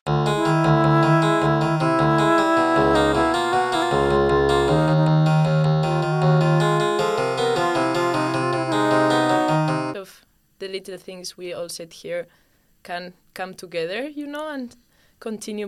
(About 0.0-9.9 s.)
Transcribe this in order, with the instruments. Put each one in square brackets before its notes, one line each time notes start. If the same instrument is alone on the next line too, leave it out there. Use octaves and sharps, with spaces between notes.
[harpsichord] D2 [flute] F4
[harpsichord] G#3
[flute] E4
[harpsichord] D#3
D2
D2
D#3
G#3
D2
D#3
[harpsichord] C3 [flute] E4
[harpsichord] D2
G#3
G3
B2
C#2
[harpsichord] A#3 [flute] D#4
[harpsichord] B2 [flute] E4
[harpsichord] A#3 [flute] F4
[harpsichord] B2 [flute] F#4
[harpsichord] A#3 [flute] E4
[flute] F4
[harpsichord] C#2
C#2
C#2
A#3
[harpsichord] D#2 [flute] D#4
[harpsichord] D#2
[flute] D#4
[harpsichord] D#2
D#3
D#2
D#2
[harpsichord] D#3 [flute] F4
[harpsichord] D#3
[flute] F#4
[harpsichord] D#2
[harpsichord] D#3 [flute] F4
[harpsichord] G#3
G#3
[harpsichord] F3 [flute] A4
[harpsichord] C3 [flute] A#4
[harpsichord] B3 [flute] A#4
[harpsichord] F3 [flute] F4
[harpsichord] C3 [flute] E4
[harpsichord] F3 [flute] F4
[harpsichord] C3 [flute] D#4
[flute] E4
[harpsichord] C3
[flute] F4
[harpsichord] C3 [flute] E4
[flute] E4
[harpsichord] G#3 [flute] D#4
[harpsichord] C3
B3
F#3
D#3
C3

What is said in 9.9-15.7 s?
of the little things we all said here can come together, you know, and continue